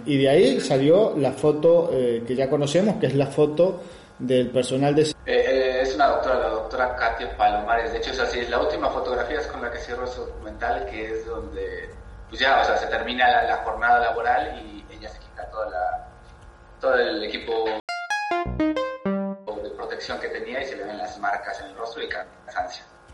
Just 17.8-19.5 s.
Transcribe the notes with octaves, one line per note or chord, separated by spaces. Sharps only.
F5
G#5
F4
B1
D#4
C5
G3